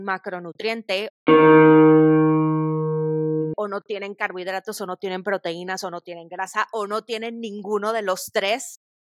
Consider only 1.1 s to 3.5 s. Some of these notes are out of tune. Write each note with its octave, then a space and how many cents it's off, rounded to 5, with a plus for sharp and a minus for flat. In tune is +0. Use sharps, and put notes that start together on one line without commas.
D#3 +10